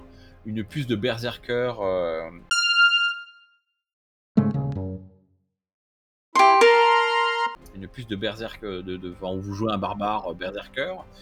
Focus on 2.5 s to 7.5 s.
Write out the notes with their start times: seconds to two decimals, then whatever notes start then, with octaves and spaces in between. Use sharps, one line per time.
2.51 F6
4.37 G#2 C#3 G#3 A3
4.54 D#1 C#3
4.75 F#2
6.35 E4 G4 C6
6.61 A#4 A5 A#5 C6 F6